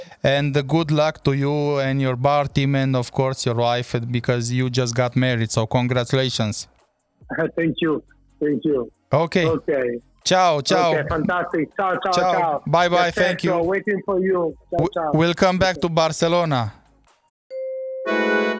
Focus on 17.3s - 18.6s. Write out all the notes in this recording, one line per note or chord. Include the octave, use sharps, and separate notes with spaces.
C5
G#3 A3 E4 F#4 G#4 B4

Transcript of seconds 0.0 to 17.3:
and good luck to you and your bar team and of course your wife because you just got married. So congratulations. Thank you. Thank you. Okay, Okay. ciao ciao. Okay, fantastic. Ciao, ciao, Ciao. ciao. Bye, bye. Yes, Thank you. Waiting for you. Ciao, ciao. We'll come back to Barcelona.